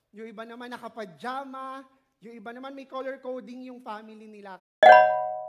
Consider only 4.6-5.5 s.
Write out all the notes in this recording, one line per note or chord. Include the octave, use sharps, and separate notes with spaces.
C#5 D#5 F#5 B5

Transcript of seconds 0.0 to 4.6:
yung iba naman nakapajama, yung iba naman may color coding yung family nila.